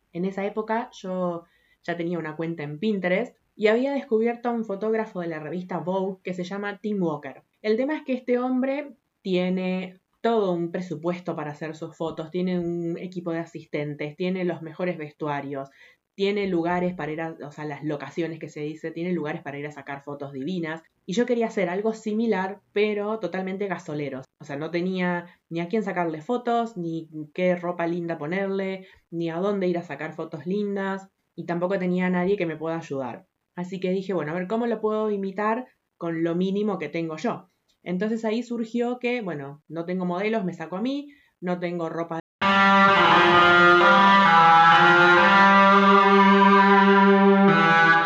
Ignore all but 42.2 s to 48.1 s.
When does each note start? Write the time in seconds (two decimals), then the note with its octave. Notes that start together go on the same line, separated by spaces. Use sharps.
42.42 G3
42.88 G3
42.96 F3
43.04 E3
43.11 F3
43.34 F3
43.80 G3
44.25 E3
44.71 F3
45.18 G3
47.48 E3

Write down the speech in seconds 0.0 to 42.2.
En esa época yo ya tenía una cuenta en Pinterest y había descubierto a un fotógrafo de la revista Vogue que se llama Tim Walker. El tema es que este hombre tiene todo un presupuesto para hacer sus fotos, tiene un equipo de asistentes, tiene los mejores vestuarios, tiene lugares para ir a, o sea, las locaciones que se dice, tiene lugares para ir a sacar fotos divinas. Y yo quería hacer algo similar, pero totalmente gasoleros. O sea, no tenía ni a quién sacarle fotos, ni qué ropa linda ponerle, ni a dónde ir a sacar fotos lindas, y tampoco tenía a nadie que me pueda ayudar. Así que dije, bueno, a ver cómo lo puedo imitar con lo mínimo que tengo yo. Entonces ahí surgió que, bueno, no tengo modelos, me saco a mí, no tengo ropa